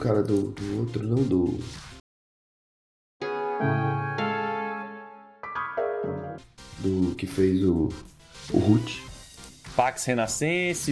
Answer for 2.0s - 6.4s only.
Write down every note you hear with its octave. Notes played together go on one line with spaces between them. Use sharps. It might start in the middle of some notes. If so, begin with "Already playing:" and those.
B3 C#4 G#4 C#5 G#5
A2 C#3 A3 G5
G#3 A4 F5
D6 B6
B5 C#6 D#6 F6 G6 G#6
G#4 A#4 D5 E5 F5
F#2 D3
E3 F5